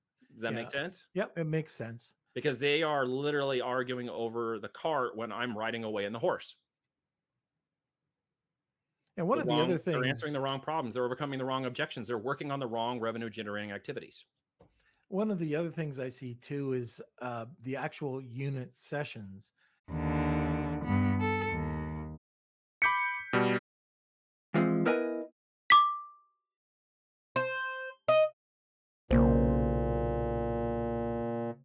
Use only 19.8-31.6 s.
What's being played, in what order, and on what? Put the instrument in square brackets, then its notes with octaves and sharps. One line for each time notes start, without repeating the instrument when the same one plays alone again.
[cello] D#2 D3
G2 B3
A4
D#2
[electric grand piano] B5 D6 G6 B6 C#7
B2 G3
[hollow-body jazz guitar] E3 F3 G#3 C4
B3 E4 A#4 B4 D#5 G#5
[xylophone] D6 B6
[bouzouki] C5
D#5
[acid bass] B1 [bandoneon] A#2 [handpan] C#3 A#3 C5